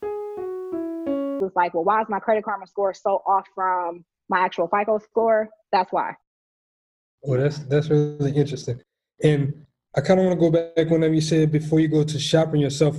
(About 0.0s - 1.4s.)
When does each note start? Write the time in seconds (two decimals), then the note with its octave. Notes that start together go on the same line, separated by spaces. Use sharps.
0.02 G#4
0.37 F#4
0.72 E4
1.07 C#4